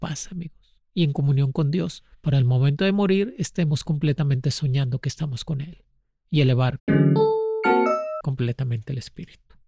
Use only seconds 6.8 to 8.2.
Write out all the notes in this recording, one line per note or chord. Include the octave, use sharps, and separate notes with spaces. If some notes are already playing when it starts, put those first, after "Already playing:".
D3 E3 F#3 G#3 C#4
A4
A#3 C4 F#4 A5 F6 C#7
D#5 E6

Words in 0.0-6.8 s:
paz, amigos, y en comunión con Dios. Para el momento de morir estemos completamente soñando que estamos con Él y elevar